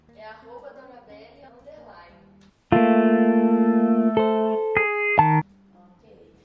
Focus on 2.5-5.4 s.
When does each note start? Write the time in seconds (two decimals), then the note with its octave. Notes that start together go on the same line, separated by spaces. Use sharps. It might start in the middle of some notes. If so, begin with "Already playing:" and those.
2.72 A3 A#3 F4
4.17 A4 C5
4.77 G#4
5.19 D#3 A5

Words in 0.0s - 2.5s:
É arroba Dona Belly underline.